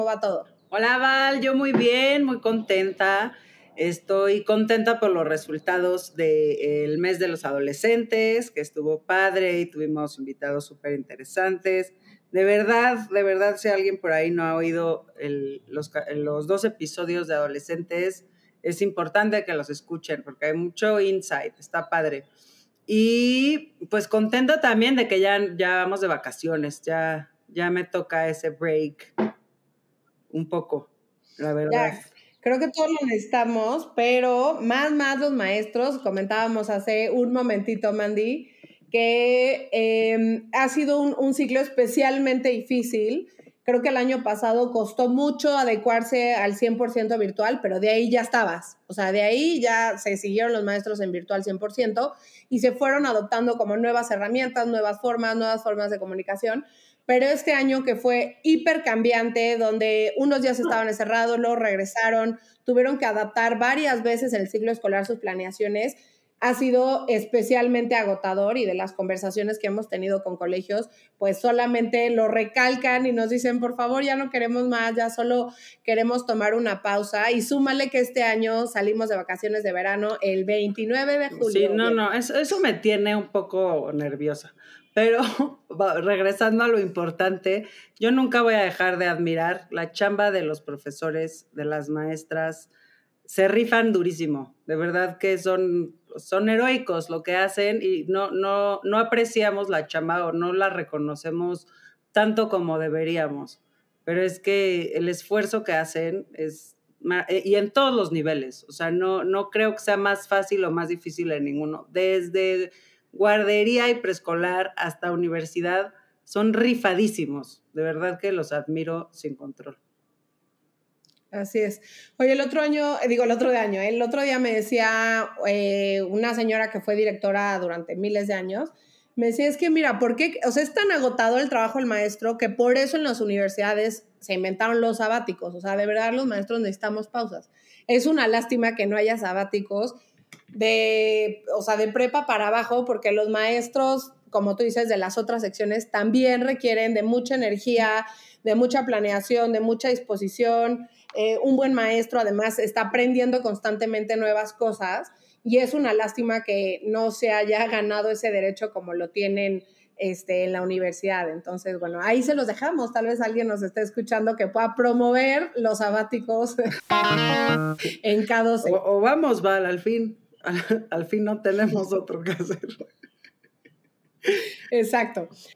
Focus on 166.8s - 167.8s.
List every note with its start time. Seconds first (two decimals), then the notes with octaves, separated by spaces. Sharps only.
166.91 G#3 F4
167.04 G#3
167.10 D#3
167.17 A#3
167.29 C#4
167.49 D#3